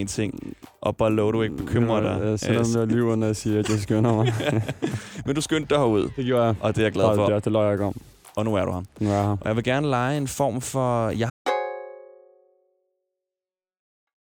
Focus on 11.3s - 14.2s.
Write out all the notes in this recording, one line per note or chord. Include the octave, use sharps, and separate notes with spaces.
F#4 G#4 C5 C#5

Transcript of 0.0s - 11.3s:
en ting, og bare lov du ikke bekymrer dig. Jeg dem, jeg lyver, når jeg siger, at jeg skynder mig. Men du skyndte dig herud. Det gjorde jeg. Og det er jeg glad for. Det, det løg jeg ikke om. Og nu er du her. Nu er her. Og jeg vil gerne lege en form for, jeg